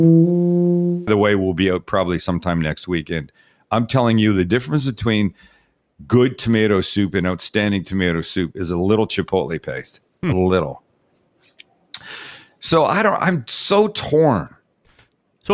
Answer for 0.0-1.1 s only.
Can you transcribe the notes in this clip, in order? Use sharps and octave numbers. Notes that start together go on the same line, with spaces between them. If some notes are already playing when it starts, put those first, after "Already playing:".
Already playing: E3
F3